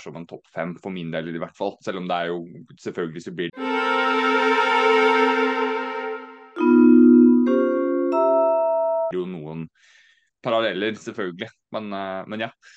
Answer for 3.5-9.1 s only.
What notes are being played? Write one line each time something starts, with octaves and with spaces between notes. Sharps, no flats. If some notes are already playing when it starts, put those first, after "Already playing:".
C4 A4 A#4
B3 D#4 F4
C#4 F4 G4 C5
E5 A#5 E6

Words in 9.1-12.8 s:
det jo noen paralleller, selvfølgelig. Men, eh, men ja.